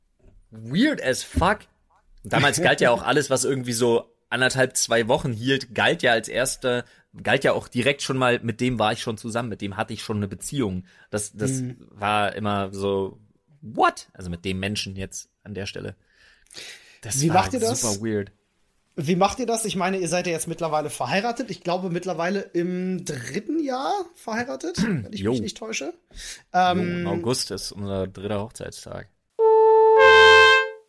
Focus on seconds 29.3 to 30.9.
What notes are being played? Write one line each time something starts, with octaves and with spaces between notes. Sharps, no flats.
A4
C5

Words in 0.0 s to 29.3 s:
weird as fuck. Und damals galt ja auch alles, was irgendwie so anderthalb, zwei Wochen hielt, galt ja als erster, galt ja auch direkt schon mal, mit dem war ich schon zusammen, mit dem hatte ich schon eine Beziehung. Das, das mhm. war immer so, what? Also mit dem Menschen jetzt an der Stelle. Das Wie macht ihr das? Super weird. Wie macht ihr das? Ich meine, ihr seid ja jetzt mittlerweile verheiratet. Ich glaube mittlerweile im dritten Jahr verheiratet, wenn ich jo. mich nicht täusche. Ähm, jo, Im August ist unser dritter Hochzeitstag.